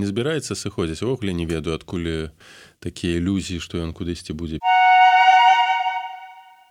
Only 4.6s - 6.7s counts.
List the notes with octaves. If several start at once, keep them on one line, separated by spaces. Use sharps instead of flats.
F#5 A#5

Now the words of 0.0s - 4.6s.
не збіраецца сыходзіць. Огле не ведаю адкуль такія ілюзіі што ён кудысьці будзе